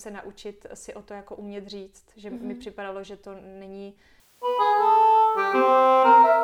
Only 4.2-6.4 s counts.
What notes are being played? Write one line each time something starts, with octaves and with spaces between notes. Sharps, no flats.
B4
G#4
A4
G4
C4
A#4
E5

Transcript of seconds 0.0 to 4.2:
se naučit si o to jako umět říct, že mm-hmm. mi připadalo, že to není